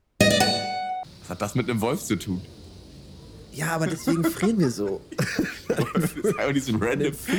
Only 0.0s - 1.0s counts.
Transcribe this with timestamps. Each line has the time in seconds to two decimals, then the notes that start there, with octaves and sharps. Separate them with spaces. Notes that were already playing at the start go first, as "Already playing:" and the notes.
0.21 D#5
0.30 D5
0.40 F#5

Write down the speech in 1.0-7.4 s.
Was hat das mit einem Wolf zu tun? Ja, aber deswegen frieren wir so. Und diesen random,